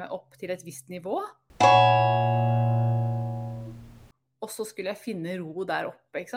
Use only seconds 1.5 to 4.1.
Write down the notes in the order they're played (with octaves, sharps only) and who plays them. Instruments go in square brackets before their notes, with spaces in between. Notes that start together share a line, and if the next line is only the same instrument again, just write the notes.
[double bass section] A#2 [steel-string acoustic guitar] E4 C#5 [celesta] F#5 G#5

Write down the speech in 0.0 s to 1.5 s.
meg opp til et visst nivå.